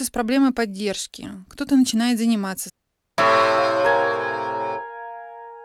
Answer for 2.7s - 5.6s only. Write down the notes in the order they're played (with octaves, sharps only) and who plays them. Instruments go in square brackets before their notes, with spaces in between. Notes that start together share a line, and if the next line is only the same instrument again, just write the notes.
[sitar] A2 C3 [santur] E4
[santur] F5
A#4 G#5